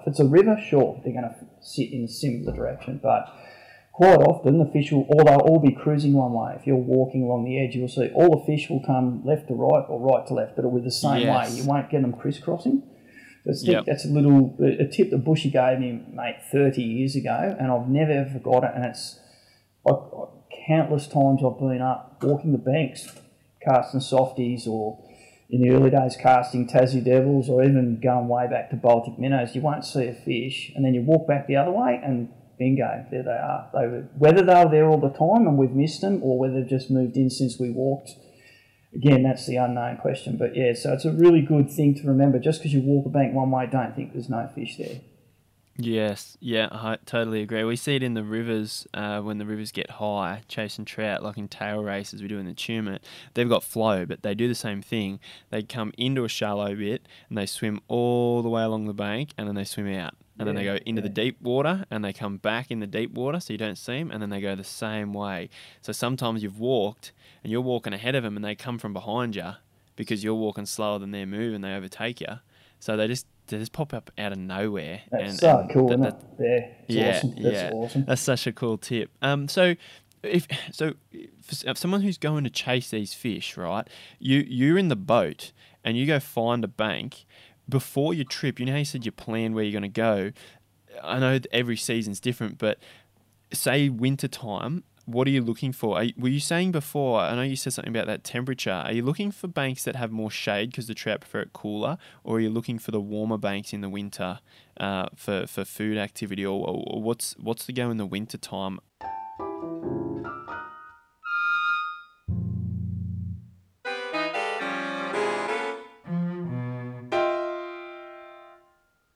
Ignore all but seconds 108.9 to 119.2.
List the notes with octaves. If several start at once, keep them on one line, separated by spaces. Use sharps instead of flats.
G5 A5
E4 G4 G#5 B5 D6
E3
F2 A2 C#3
D6 E6 F6
A#5 D#6 F6 F#6
D#6 F6
F#2 A#2 F3 G#3
B3 C4 G4 B4
E3 D#4
G#3 G4 A4 B4 D5 F5
F3 G3 C#4
C3 E3 G#3 D4 F4 G#4
A#3 B3 C#4 F4 A4
F3
B2
F4 D#5 E5 G5